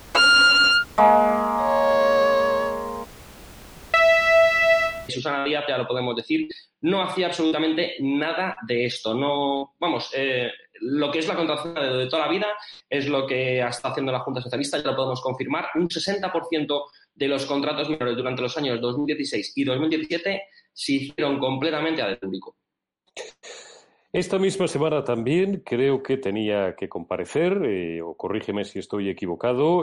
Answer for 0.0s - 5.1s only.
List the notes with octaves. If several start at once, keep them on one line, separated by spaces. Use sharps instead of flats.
F6
G#3 A#3
C#5
E5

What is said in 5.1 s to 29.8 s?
Susana Díaz, ya lo podemos decir, no hacía absolutamente nada de esto. No, vamos, eh, lo que es la contratación de, toda la vida es lo que está haciendo la Junta Socialista, ya lo podemos confirmar. Un 60% de los contratos menores durante los años 2016 y 2017 se hicieron completamente a público. Esta misma semana también creo que tenía que comparecer, eh, o corrígeme si estoy equivocado,